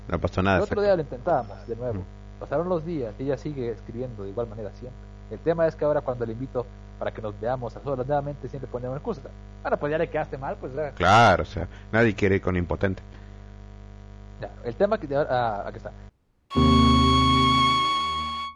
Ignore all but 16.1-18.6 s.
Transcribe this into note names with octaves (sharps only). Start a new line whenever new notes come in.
D#2 C3 C#6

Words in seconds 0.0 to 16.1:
No pasó nada. El otro día lo intentábamos de nuevo. Mm. Pasaron los días y ella sigue escribiendo de igual manera siempre. El tema es que ahora cuando le invito para que nos veamos a solas nuevamente siempre pone una excusa. Bueno, pues ya le quedaste mal, pues ya. Claro, o sea, nadie quiere ir con impotente. Ya, El tema que ah, aquí está.